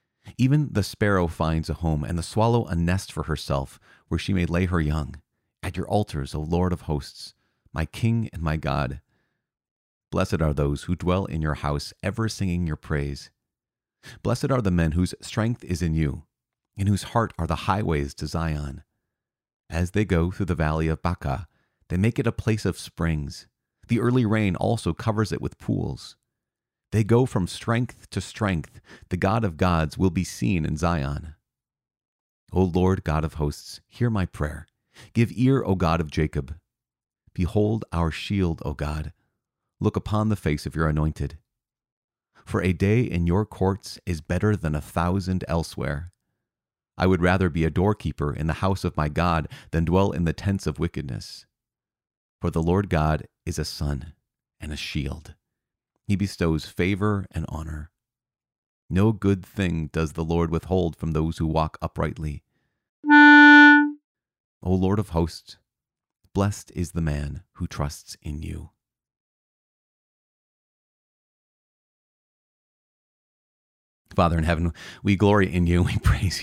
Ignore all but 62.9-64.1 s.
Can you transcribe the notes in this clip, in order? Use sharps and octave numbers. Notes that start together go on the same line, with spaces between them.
D4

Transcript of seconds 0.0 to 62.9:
Even the sparrow finds a home, and the swallow a nest for herself, where she may lay her young. At your altars, O Lord of hosts, my King and my God. Blessed are those who dwell in your house, ever singing your praise. Blessed are the men whose strength is in you, in whose heart are the highways to Zion. As they go through the valley of Baca, they make it a place of springs. The early rain also covers it with pools. They go from strength to strength. The God of gods will be seen in Zion. O Lord God of hosts, hear my prayer. Give ear, O God of Jacob. Behold our shield, O God. Look upon the face of your anointed. For a day in your courts is better than a thousand elsewhere. I would rather be a doorkeeper in the house of my God than dwell in the tents of wickedness. For the Lord God is a sun and a shield. He bestows favor and honor. No good thing does the Lord withhold from those who walk uprightly.